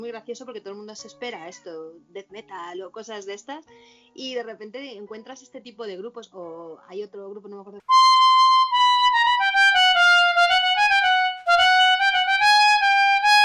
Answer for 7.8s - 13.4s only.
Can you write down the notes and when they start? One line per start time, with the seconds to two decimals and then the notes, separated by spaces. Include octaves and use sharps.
7.89 C6
8.71 B5
9.13 A#5
9.25 B5
9.39 G5
9.53 G5
9.74 F#5
9.95 F5
10.35 F5
10.49 F#5
10.62 F#5
10.76 G#5
10.90 G5
11.03 F#5
11.47 F5
11.58 F#5
11.99 G5
12.13 F#5
12.26 G5
12.40 G#5
12.81 G5
13.22 G#5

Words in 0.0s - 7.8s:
muy gracioso porque todo el mundo se espera esto, death metal o cosas de estas, y de repente encuentras este tipo de grupos, o hay otro grupo, no me acuerdo